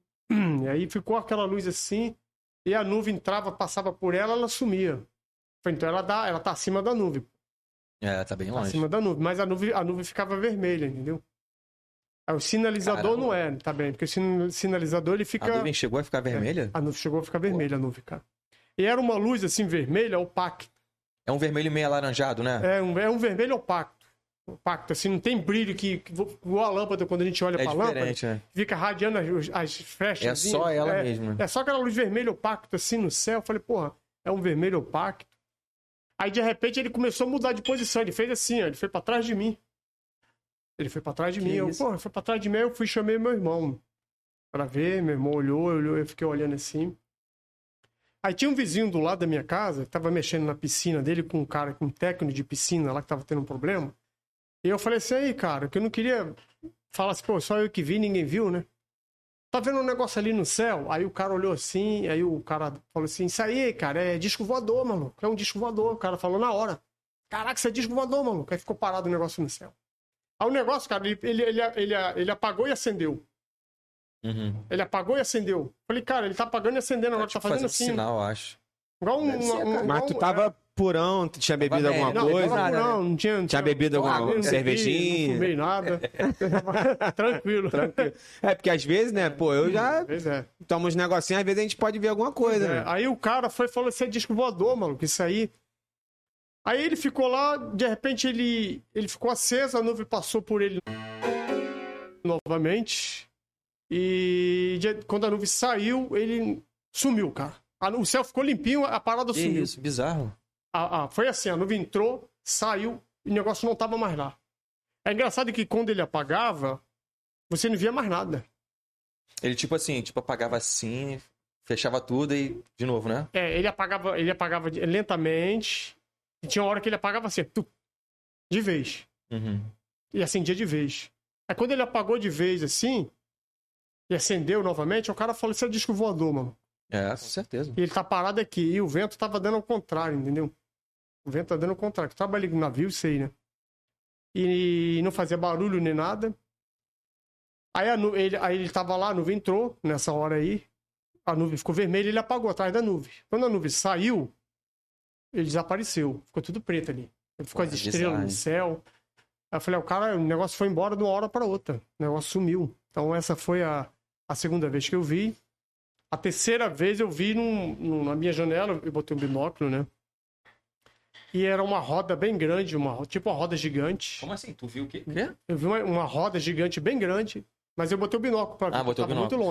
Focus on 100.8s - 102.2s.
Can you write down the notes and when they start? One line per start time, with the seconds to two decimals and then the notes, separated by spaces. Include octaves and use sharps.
100.87 A2
101.22 A#3 F4 G4 A#4 B4 G#5
101.47 G#3 C4 C#4 F#4